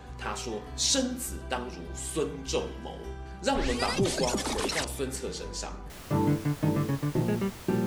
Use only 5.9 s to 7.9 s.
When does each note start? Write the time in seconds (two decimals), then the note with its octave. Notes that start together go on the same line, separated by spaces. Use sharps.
6.10 G2 D3 E3 A3 D4
6.27 D3
6.45 D3
6.63 G2 D#3 E3 A3 D4
6.76 D3
6.89 C#3
7.03 D3
7.15 A#1 A#2 D#3 F3
7.28 G#3
7.41 G3
7.68 A#2 F3 G3